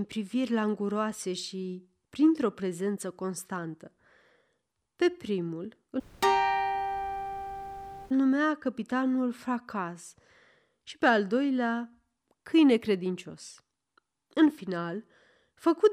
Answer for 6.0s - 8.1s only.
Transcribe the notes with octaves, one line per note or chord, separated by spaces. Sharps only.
G4 A#5